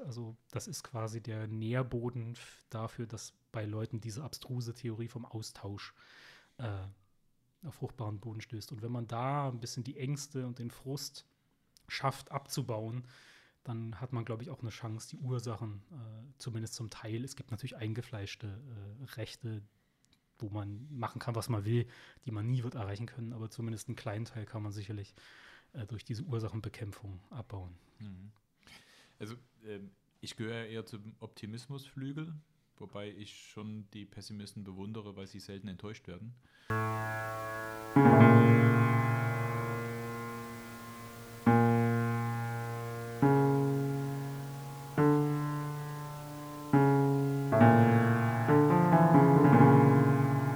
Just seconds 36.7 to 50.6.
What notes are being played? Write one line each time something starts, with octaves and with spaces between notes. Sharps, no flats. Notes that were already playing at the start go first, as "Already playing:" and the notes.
Already playing: A2
C#3
A#2
A2
A#2
A#2
C#3
D3
C#3
A2
A#2
D3
F3
E3
C#3
D3
C#3
A#2
C#3